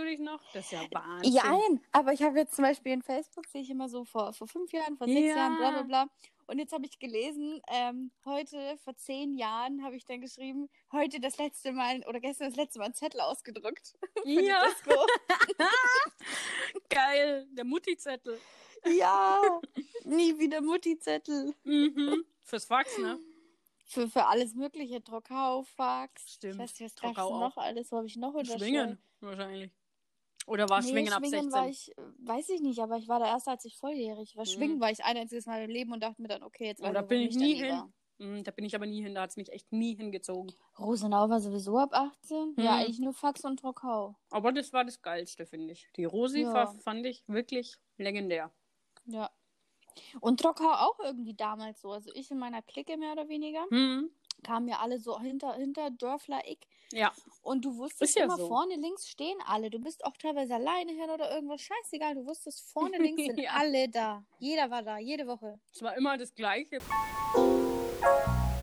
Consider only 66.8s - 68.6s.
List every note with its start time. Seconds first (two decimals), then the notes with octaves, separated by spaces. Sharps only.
66.90 A5 C#6
67.34 C4 F4 G4 A#4 B4
68.02 C#5 E5 F5 G#5 A#5
68.27 B1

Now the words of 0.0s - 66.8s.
dich noch? Das ist ja Wahnsinn. Ja, ein, aber ich habe jetzt zum Beispiel in Facebook, sehe ich immer so vor, vor fünf Jahren, vor sechs Ja. Jahren, bla bla bla. Und jetzt habe ich gelesen, ähm, heute, vor zehn Jahren, habe ich dann geschrieben, heute das letzte Mal oder gestern das letzte Mal einen Zettel ausgedruckt. Ja. Geil, der Mutti-Zettel. ja, nie wieder Mutti-Zettel. Mhm. Fürs Fax, ne? Für, für alles mögliche, Trockau, Fax. Stimmt, Ich weiß nicht, was Trockau noch alles? Wo habe ich noch unterschrieben? Schwingen, wahrscheinlich. Oder war Nee, Schwingen ab Schwingen 16? war ich, äh, weiß ich nicht, aber ich war da erst, als ich volljährig war. Schwingen Mhm. war ich ein einziges Mal im Leben und dachte mir dann, okay, jetzt Oh, weiß da ich, bin ich da nie hin. war. Mhm, Da bin ich aber nie hin, da hat es mich echt nie hingezogen. Rosenau war sowieso ab 18? Ja, Mhm. eigentlich nur Fax und Trockau. Aber das war das Geilste, finde ich. Die Rosi Ja. war, fand ich wirklich legendär. Ja. Und Trockau auch irgendwie damals so. Also ich in meiner Clique mehr oder weniger. Mhm. Kamen ja alle so hinter, hinter Dörfler ich. Ja, Und du wusstest ja immer, so. vorne links stehen alle. Du bist auch teilweise alleine hin oder irgendwas. Scheißegal. Du wusstest, vorne links sind Ja. alle da. Jeder war da, jede Woche. es war immer das gleiche